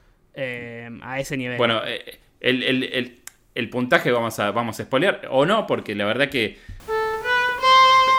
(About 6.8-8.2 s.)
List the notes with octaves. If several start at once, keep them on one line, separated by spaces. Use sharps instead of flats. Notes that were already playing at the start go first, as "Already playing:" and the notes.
A4
B4
C5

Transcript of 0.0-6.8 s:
Eh, a ese nivel. Bueno, eh, el, el- el- el puntaje vamos a, vamos a spoilear, o no, porque la verdad que,